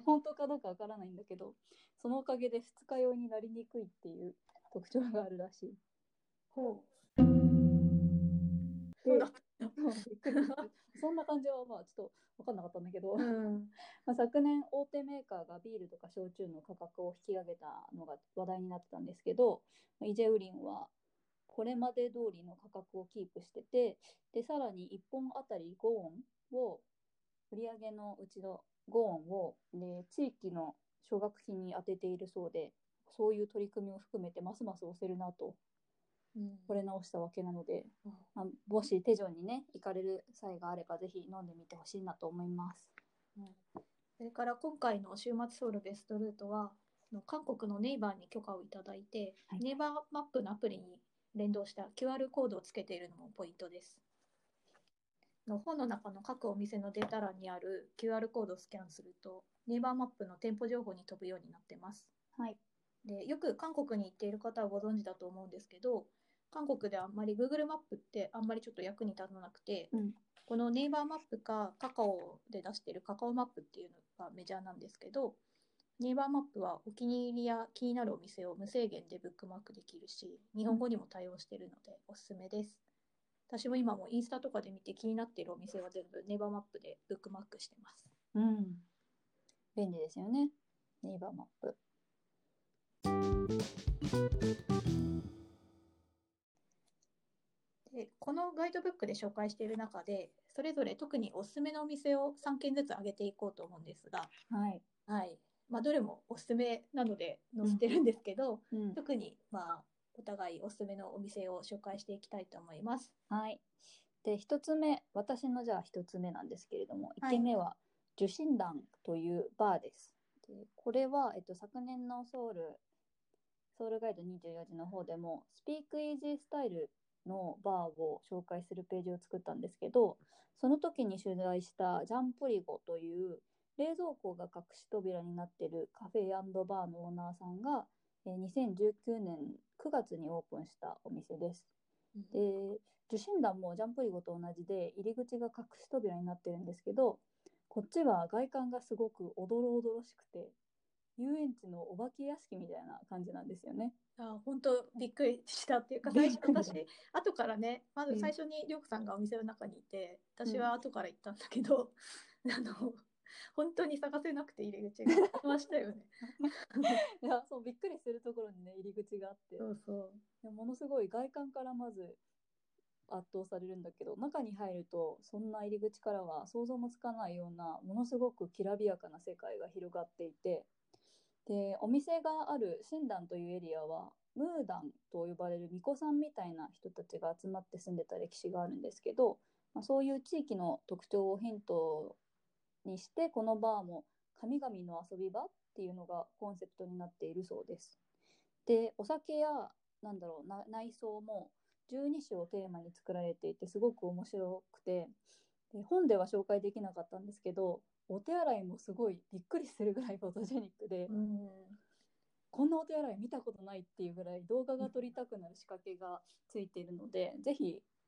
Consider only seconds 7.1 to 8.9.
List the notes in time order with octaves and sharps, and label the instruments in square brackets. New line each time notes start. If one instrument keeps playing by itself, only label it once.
[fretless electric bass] F2 E3 B3 C4